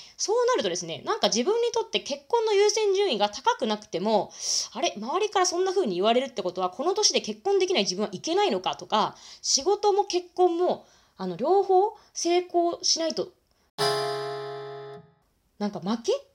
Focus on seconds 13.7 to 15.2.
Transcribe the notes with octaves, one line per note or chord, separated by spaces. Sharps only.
C#3 D4 E4 F4 G5 B5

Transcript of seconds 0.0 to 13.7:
そうなるとですね、なんか自分にとって結婚の優先順位が高くなくても、あれ、周りからそんな風に言われるってことは、この年で結婚できない自分はいけないのかとか、仕事も結婚も、あの、両方成功しないと、